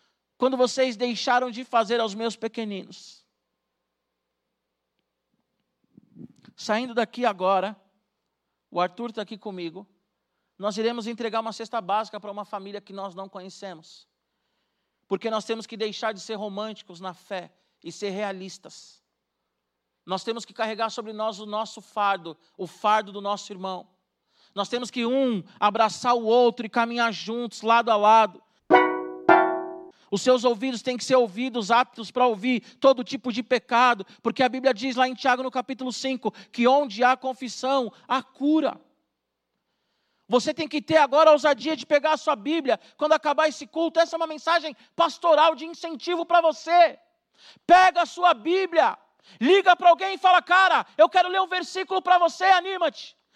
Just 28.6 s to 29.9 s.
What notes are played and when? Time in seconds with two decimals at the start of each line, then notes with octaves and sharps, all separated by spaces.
28.70 D#4 F#4 B4 F#5 B5
29.29 E4 F#4 F5 G5 A5